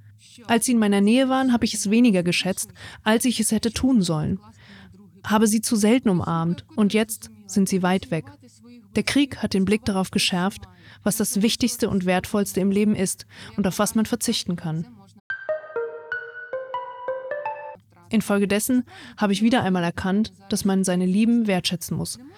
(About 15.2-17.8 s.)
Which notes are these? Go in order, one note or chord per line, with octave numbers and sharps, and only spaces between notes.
G6
D#5
A#4
F#6
C5
B5
C5
D5
A5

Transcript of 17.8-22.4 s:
Infolgedessen habe ich wieder einmal erkannt, dass man seine Lieben wertschätzen muss,